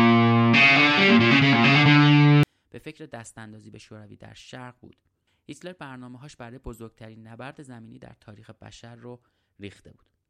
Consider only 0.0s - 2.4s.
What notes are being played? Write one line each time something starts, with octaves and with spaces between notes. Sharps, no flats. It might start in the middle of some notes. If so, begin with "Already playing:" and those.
Already playing: A#2
C#3
D3
G3
A#2
A#2
C#3
C#3
A#2
C#3
D3
D3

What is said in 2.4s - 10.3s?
به فکر دستاندازی به شوروی در شرق بود. هیتلر برنامه‌هاش برای بزرگترین نبرد زمینی در تاریخ بشر رو ریخته بود.